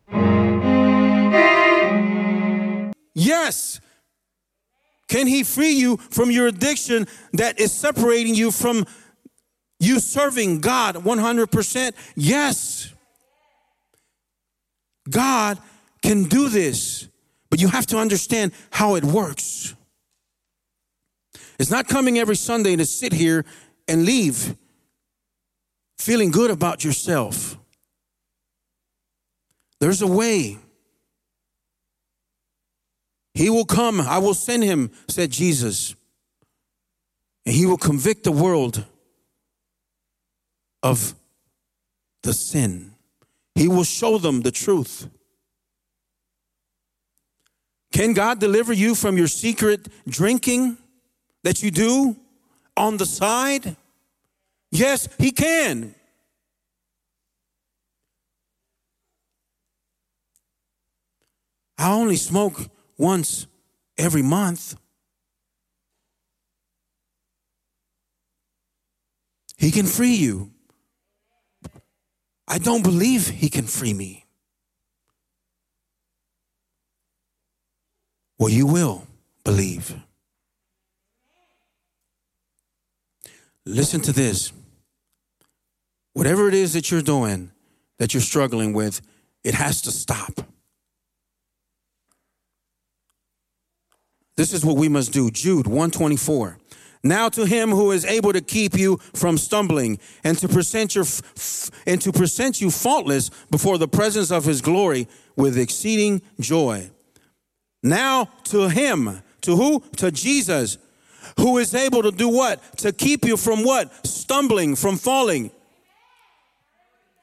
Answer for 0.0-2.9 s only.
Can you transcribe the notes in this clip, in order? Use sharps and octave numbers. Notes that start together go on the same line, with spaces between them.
F#2 A#2 G#3
G#3 C4
E4 F4 G4 D#5
F#3 G#3